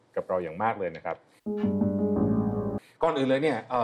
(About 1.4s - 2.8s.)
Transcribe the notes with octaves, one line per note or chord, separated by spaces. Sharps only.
G#3
G2
G2
G#3
A1
G#3
G#3